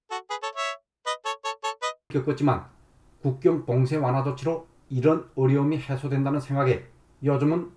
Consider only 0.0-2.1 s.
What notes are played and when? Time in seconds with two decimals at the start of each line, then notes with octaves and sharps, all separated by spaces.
0.10 F#4 A4
0.30 G#4 B4
0.43 A4 C#5
0.55 C#5 E5
1.06 B4 D#5
1.25 A4 C#5
1.44 A4 C#5
1.64 A4 C#5
1.82 B4 D#5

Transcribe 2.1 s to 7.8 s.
겪었지만 국경 봉쇄 완화 조치로 이런 어려움이 해소된다는 생각에 요즘은